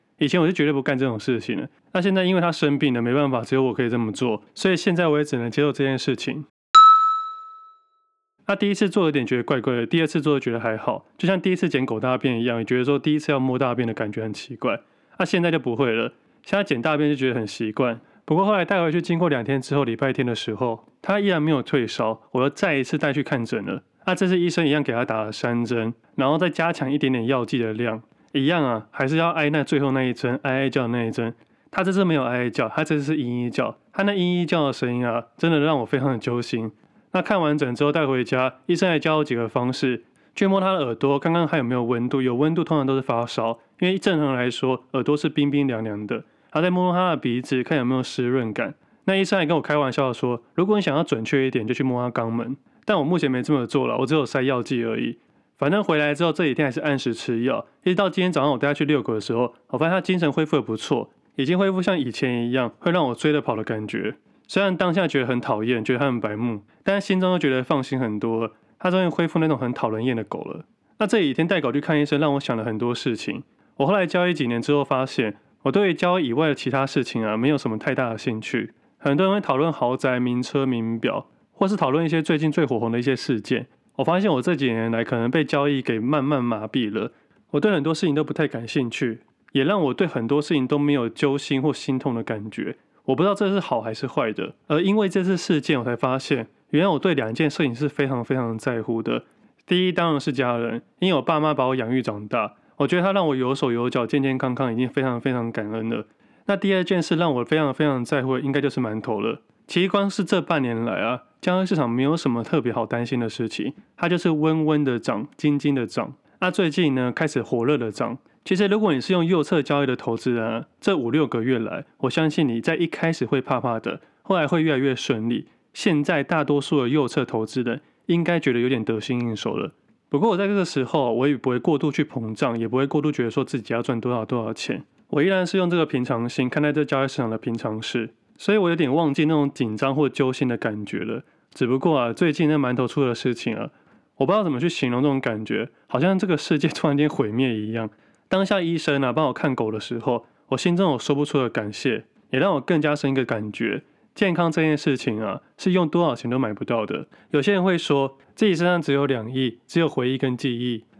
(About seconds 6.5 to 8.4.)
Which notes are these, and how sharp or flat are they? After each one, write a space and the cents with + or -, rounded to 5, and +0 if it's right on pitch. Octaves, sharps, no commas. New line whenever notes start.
E6 -20